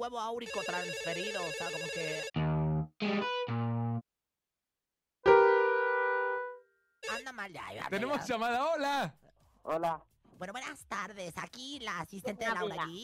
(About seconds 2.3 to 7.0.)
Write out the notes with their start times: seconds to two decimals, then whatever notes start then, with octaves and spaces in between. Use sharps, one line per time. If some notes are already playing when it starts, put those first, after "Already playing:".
2.36 D#2
3.02 G3 G#3
3.21 B4
3.48 A#2
5.26 G4 A#4 B4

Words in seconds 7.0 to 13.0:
anda mal ya. ya, Tenemos ya. llamada, hola. Hola, Bueno, buenas tardes. Aquí la asistente ¿Quién de Laura.